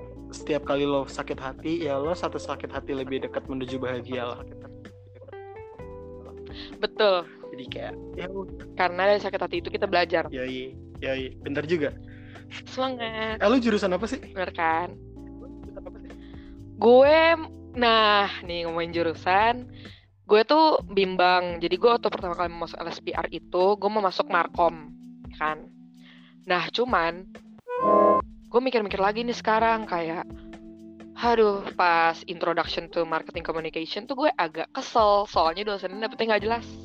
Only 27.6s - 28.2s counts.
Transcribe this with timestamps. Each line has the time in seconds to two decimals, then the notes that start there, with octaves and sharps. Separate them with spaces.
27.69 B4
27.77 G2 E3 G#3 C5